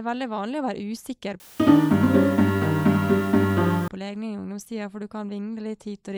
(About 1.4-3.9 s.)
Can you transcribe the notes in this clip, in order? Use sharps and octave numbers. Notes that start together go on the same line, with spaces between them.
D#4
D#3 D4
G2
C4
G3 C#4
G2
D#3
G2
G3
G2
F3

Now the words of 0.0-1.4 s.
er veldig vanlig å være usikker